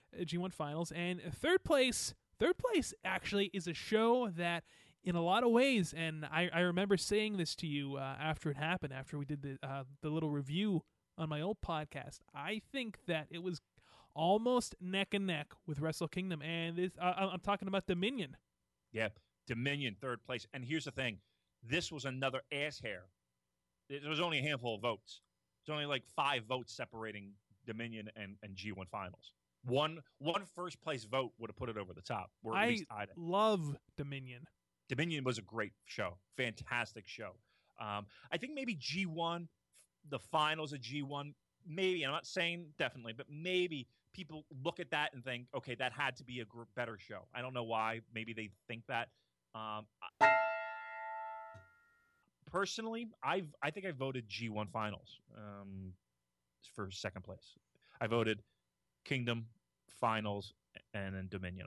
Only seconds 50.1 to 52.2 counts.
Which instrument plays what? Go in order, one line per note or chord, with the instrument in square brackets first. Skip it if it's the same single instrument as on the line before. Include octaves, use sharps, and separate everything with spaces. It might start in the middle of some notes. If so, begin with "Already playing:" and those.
[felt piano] E5 A5 F6 A#6 C7 E7